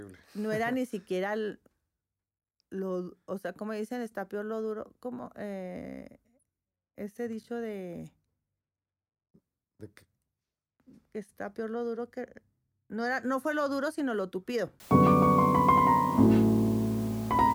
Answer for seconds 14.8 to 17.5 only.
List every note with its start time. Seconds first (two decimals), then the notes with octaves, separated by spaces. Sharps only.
14.91 F#2 D3 G3 B3 C#6
15.07 D6
15.22 C#6
15.38 C6
15.55 B5
15.68 C6
15.77 B5
15.87 A#5
16.18 A1 A2 F#3
17.31 B5
17.39 A#5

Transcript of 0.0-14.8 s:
no era ni siquiera lo, o sea, como dicen, está peor lo duro, como eh, ese dicho de ¿De qué? Que está peor lo duro que... No, era, no fue lo duro, sino lo tupido.